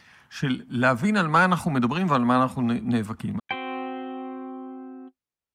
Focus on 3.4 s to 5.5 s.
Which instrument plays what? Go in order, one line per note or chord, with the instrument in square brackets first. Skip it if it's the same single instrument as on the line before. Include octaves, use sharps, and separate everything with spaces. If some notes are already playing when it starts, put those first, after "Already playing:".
[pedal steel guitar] C4 F#4 C5 G5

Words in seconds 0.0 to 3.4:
של להבין על מה אנחנו מדברים ועל מה אנחנו נאבקים.